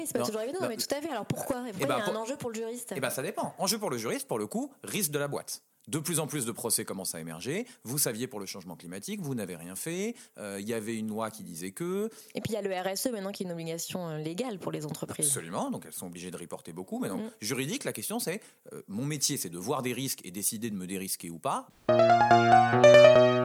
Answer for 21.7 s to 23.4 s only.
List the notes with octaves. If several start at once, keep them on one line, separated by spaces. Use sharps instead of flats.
A#2 D#5
E5
F5
G#5
A#2 F5
F#5
B2
D5
D5
D#5
B2 D#5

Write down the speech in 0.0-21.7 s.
oui, c'est pas toujours évident, non, mais tout à fait. Alors pourquoi? Et pourquoi ben, il y a pour- un enjeu pour le juriste? eh ben, ça dépend. Enjeu pour le juriste, pour le coup, risque de la boîte. De plus en plus de procès commencent à émerger. Vous saviez pour le changement climatique, vous n'avez rien fait. Euh, Il y avait une loi qui disait que. Et puis il y a le RSE maintenant qui est une obligation euh, légale pour les entreprises. Absolument, donc elles sont obligées de reporter beaucoup. Mais donc, Mm. juridique, la question c'est euh, mon métier, c'est de voir des risques et décider de me dérisquer ou pas.